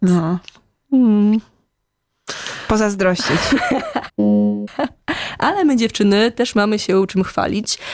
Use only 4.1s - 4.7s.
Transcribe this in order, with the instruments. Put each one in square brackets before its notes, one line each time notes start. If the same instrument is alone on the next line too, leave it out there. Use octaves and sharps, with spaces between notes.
[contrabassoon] G#2